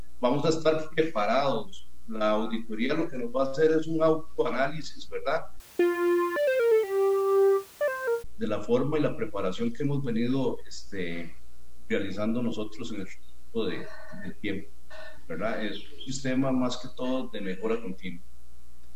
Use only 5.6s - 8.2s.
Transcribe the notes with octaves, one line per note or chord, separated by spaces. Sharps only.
F4
D5
C5
A#4
A4
G4
D5
C5
A#4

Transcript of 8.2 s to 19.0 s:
De la forma y la preparación que hemos venido este, realizando nosotros en el tipo de, tiempo, Es un sistema más que todo de mejora continua.